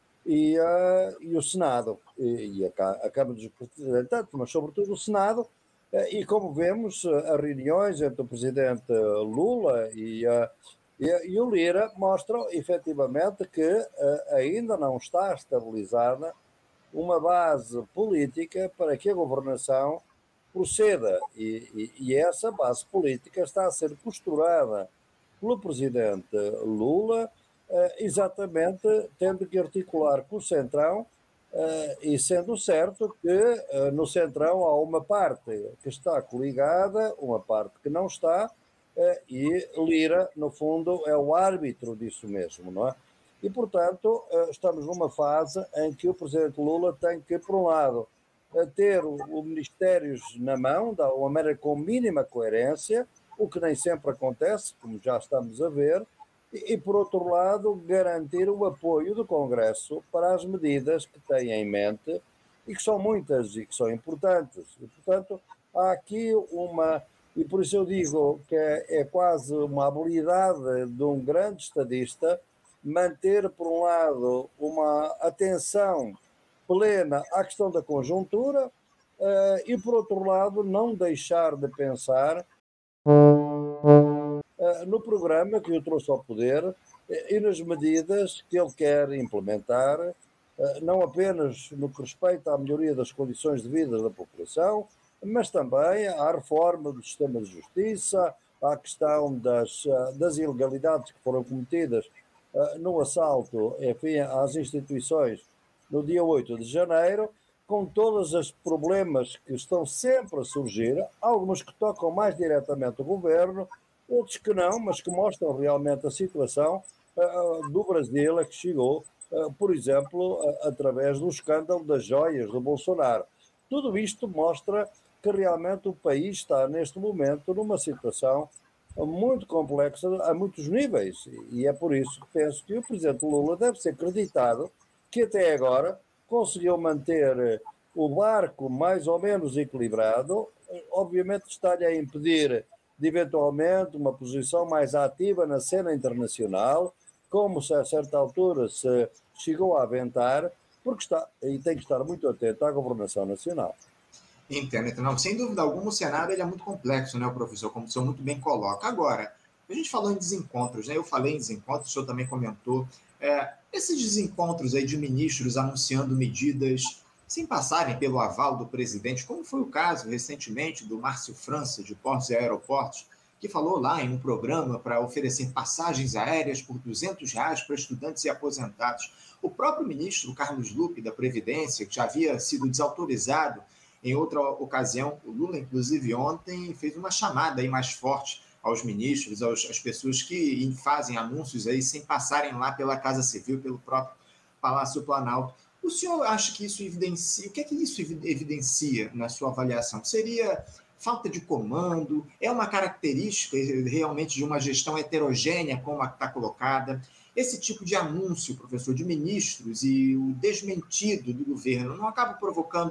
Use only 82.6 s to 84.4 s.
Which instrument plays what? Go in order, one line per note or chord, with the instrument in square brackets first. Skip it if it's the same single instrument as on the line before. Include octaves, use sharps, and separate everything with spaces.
[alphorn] D3
D3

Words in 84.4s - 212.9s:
uh, no programa que o trouxe ao poder e nas medidas que ele quer implementar, eh, não apenas no que respeita à melhoria das condições de vida da população, mas também à reforma do sistema de justiça, à questão das, eh, das ilegalidades que foram cometidas eh, no assalto enfim, às instituições no dia 8 de janeiro, com todos os problemas que estão sempre a surgir, alguns que tocam mais diretamente o governo, outros que não, mas que mostram realmente a situação do Brasil é que chegou, por exemplo, através do escândalo das joias do Bolsonaro. Tudo isto mostra que realmente o país está, neste momento, numa situação muito complexa a muitos níveis. E é por isso que penso que o presidente Lula deve ser acreditado que até agora conseguiu manter o barco mais ou menos equilibrado. Obviamente está-lhe a impedir de eventualmente uma posição mais ativa na cena internacional, como se a certa altura se chegou a aventar, porque está, e tem que estar muito atento à governação nacional. Entendo, não, sem dúvida alguma o cenário ele é muito complexo, né, professor, como o senhor muito bem coloca. Agora, a gente falou em desencontros, né? Eu falei em desencontros, o senhor também comentou. É, esses desencontros aí de ministros anunciando medidas sem passarem pelo aval do presidente, como foi o caso recentemente do Márcio França, de Portos e Aeroportos, que falou lá em um programa para oferecer passagens aéreas por 200 reais para estudantes e aposentados. O próprio ministro Carlos Lupe, da Previdência, que já havia sido desautorizado em outra ocasião, o Lula, inclusive, ontem fez uma chamada aí mais forte aos ministros, aos, às pessoas que fazem anúncios aí sem passarem lá pela Casa Civil, pelo próprio Palácio Planalto. O senhor acha que isso evidencia? O que é que isso evidencia na sua avaliação? Seria falta de comando, é uma característica realmente de uma gestão heterogênea, como está colocada. Esse tipo de anúncio, professor, de ministros e o desmentido do governo não acaba provocando